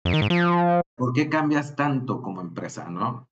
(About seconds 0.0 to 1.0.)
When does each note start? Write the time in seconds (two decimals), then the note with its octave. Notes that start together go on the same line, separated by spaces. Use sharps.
0.05 F2
0.14 D#3
0.22 G#2
0.30 F3